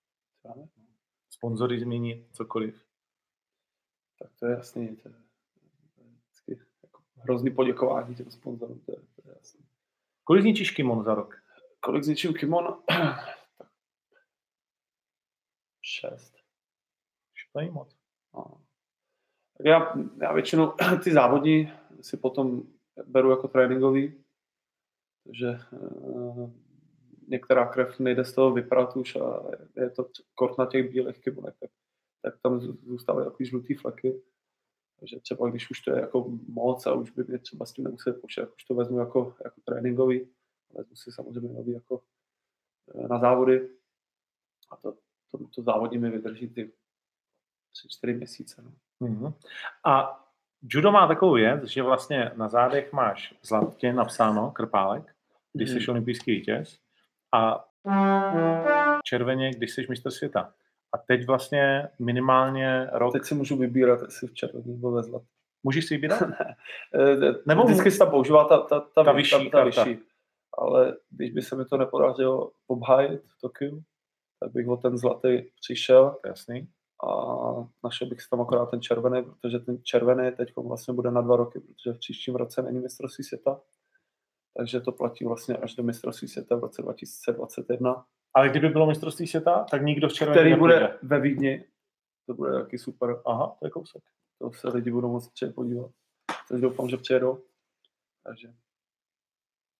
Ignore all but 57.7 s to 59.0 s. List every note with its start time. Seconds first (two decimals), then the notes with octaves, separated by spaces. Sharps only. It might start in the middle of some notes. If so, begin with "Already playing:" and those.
57.86 G3
58.31 E3
58.64 D4